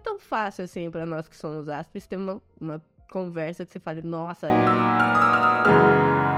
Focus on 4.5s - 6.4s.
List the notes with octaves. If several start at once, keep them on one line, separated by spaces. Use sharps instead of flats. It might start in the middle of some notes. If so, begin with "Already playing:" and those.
Already playing: A#2 F#3 B3 D#4 D6
E6
F6
D#6
E6
F6
E6
F#2 C#3 E3 G#3 B3 F6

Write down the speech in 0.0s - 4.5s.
tão fácil assim para nós que somos aspes ter uma, uma conversa que você fale, nossa,